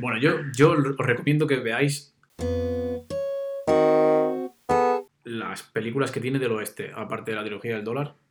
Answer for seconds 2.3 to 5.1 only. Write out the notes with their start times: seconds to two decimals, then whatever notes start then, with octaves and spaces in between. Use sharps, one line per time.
2.39 F2 B3
3.10 C#5
3.67 D#3 C4 F#4
4.69 B3 G#4 A4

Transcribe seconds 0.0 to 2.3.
Bueno, yo, yo os recomiendo que veáis